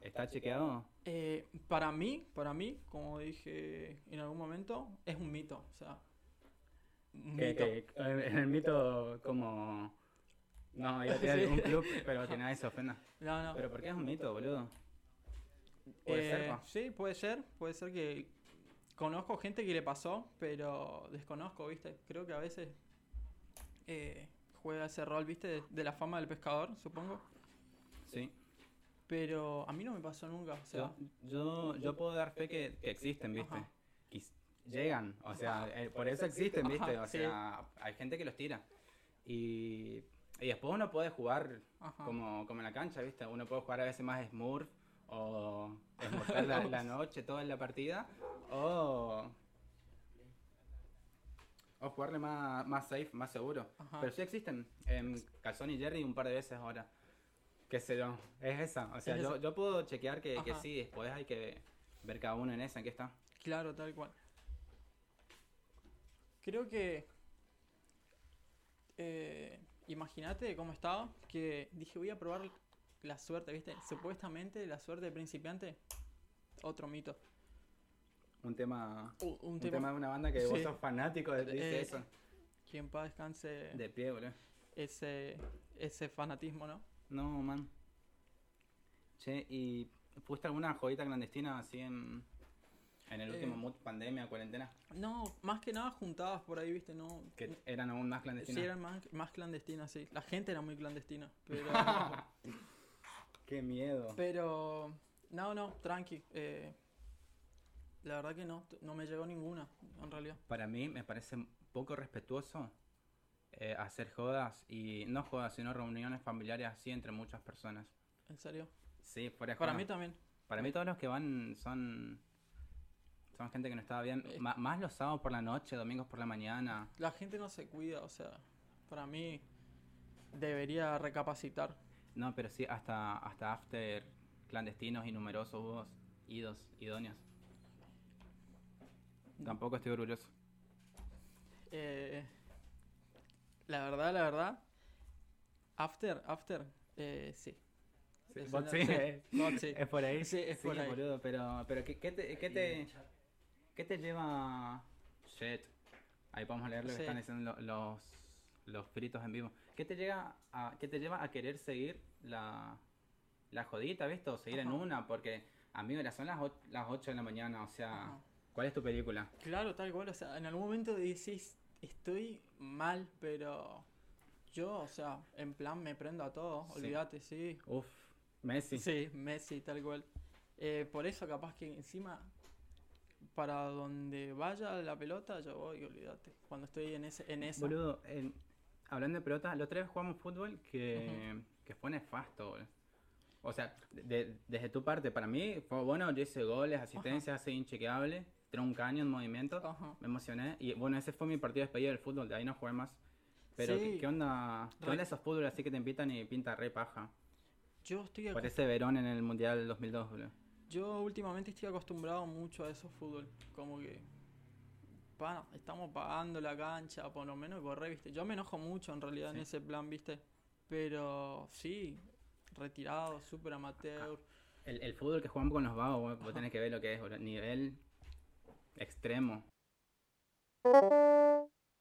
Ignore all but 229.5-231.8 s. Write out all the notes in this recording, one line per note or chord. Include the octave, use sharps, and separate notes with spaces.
B3
C#4
G3
D4